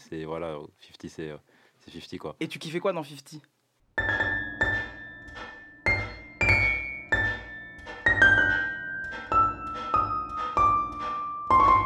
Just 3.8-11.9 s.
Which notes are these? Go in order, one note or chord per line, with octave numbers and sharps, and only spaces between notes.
A6
G#6
A6
A6
C7
D7
C#7
A6
A#6
G6
F#6
E6
D#6
D6
C6
C#6
C6